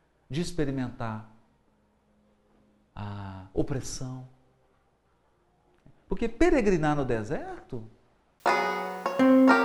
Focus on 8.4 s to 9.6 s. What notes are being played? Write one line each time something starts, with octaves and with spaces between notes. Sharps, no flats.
F#3 B3 G#4
C#5
C4
G4 A#4 C#5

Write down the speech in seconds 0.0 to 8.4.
de experimentar a opressão. Porque peregrinar no deserto